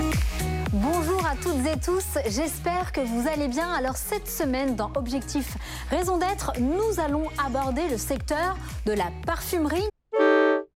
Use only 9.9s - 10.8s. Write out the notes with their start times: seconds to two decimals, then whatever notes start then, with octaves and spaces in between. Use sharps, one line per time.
10.12 A4
10.15 C#5
10.17 G4
10.20 D#4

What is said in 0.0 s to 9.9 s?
Bonjour à toutes et tous, j'espère que vous allez bien. Alors cette semaine dans Objectif Raison d'être, nous allons aborder le secteur de la parfumerie.